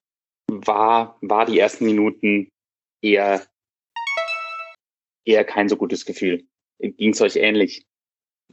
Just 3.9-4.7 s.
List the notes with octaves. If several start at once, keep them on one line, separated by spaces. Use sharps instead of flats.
A#5
C#6
E5
E6